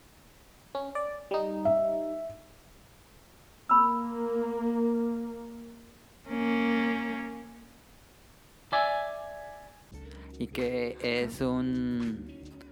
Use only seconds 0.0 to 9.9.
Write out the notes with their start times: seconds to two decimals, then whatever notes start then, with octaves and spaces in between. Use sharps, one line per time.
0.75 C#4
0.95 D5
1.31 G3 D#4
1.65 E5
3.69 A#3 B5 E6
6.29 A#3 C#4
8.73 D5 E5 G#5